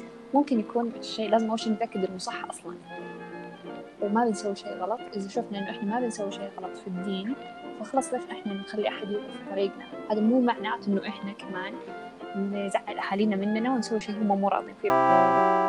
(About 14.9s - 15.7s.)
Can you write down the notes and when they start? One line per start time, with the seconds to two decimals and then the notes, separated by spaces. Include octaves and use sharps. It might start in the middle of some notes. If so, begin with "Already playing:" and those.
Already playing: C3 E4 G4
15.09 F#3
15.35 F#3